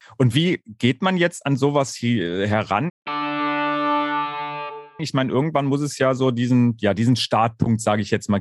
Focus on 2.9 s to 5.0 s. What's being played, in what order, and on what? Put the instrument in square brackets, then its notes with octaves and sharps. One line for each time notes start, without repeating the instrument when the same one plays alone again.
[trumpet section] D4 [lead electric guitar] A4 D5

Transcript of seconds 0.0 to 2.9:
Und wie geht man jetzt an sowas hier heran?